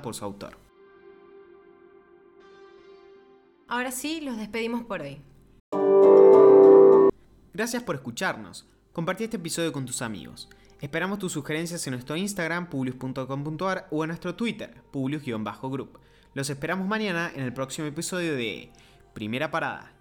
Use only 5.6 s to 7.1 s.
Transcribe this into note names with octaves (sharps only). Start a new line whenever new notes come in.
D3 G3 D4 D5
E3 A3 D4 C5
G4
C3 E3 A3 C4 D4
E3 A3 D4
E3 A3